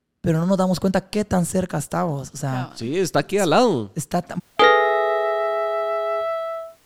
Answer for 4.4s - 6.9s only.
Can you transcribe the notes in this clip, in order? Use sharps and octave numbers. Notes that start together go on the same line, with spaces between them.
G#4 A4 B4 E5 A#6